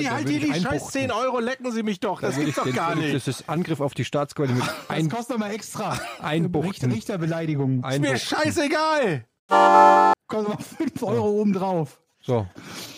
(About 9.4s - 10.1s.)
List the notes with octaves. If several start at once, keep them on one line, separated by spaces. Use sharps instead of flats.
G3 D4 F4 A#4 D5
A4
A4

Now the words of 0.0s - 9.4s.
Sie halt hier die scheiß einbuchten. 10 Euro, lecken Sie mich doch. Das gibt's ich doch gar nicht. Das ist Angriff auf die Staatsqualität mit das ein, kostet doch mal extra. Einbuchten. Richter, Richterbeleidigung. Ist mir scheißegal.